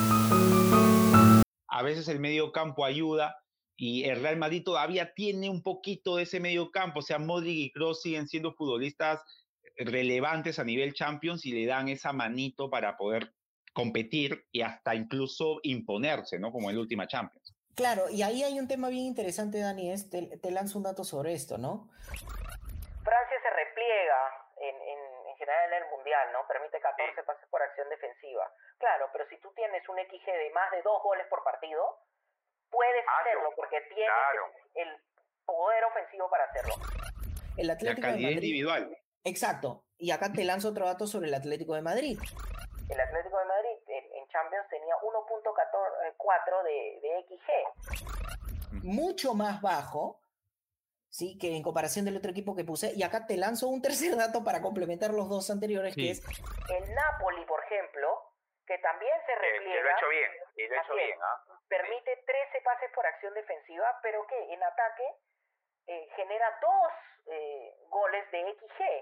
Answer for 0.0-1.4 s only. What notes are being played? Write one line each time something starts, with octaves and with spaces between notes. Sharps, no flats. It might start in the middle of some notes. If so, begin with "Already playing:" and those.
Already playing: A2 E6
D#6
F#3 D#6
D6
A3 D#6
A2 E6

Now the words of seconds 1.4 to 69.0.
A veces el medio campo ayuda, y el Real Madrid todavía tiene un poquito de ese medio campo, o sea, Modric y Kroos siguen siendo futbolistas relevantes a nivel Champions y le dan esa manito para poder competir y hasta incluso imponerse, ¿no? Como en la última Champions. Claro, y ahí hay un tema bien interesante, Dani, es, te, te lanzo un dato sobre esto, ¿no? Francia se repliega en general en el Mundial, ¿no? Permite 14 pases por acción defensiva. Claro, pero si tú tienes un XG de más de dos goles por partido, puedes hacerlo porque tienes el, el poder ofensivo para hacerlo. El Atlético la calidad de Madrid. individual. Exacto. Y acá te lanzo otro dato sobre el Atlético de Madrid. El Atlético de Madrid en, en Champions tenía 1.4 de, de XG. Mucho más bajo, ¿sí? Que en comparación del otro equipo que puse. Y acá te lanzo un tercer dato para complementar los dos anteriores, Sí. que es El Napoli, por ejemplo, que también se repliega. que lo ha hecho bien, y lo ha hecho Así es. bien, ¿ah? permite 13 pases por acción defensiva, pero que en ataque eh, genera dos eh, goles de XG